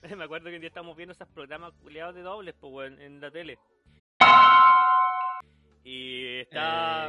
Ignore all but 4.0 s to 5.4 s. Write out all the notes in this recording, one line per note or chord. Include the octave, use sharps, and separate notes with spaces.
F#5 C6 E6 F6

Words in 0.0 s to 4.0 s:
me acuerdo que un día estamos viendo esos programas culiados de dobles, pues weón, en la tele.